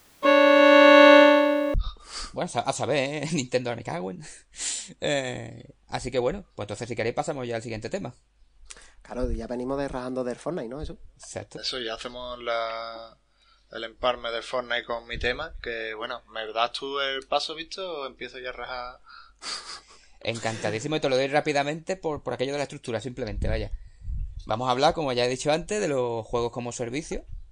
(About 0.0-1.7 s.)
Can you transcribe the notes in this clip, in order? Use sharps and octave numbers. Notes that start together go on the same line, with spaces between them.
D4 C#5